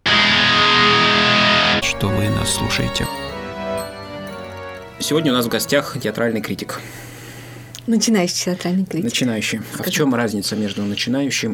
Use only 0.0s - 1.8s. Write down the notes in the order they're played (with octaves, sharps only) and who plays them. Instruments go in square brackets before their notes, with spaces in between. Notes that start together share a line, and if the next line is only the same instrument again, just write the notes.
[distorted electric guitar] E2 G#3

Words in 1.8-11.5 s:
что вы нас слушаете. Сегодня у нас в гостях театральный критик. Начинающий театральный критик. Начинающий. Скажи. А в чем разница между начинающим